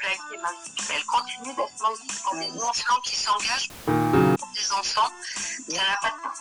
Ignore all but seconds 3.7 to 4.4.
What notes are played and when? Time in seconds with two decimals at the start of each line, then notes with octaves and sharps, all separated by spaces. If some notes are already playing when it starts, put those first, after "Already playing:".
3.87 A#2 D#3
4.13 C#3 F#3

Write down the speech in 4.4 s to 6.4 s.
pour des enfants. Ça n'a pas de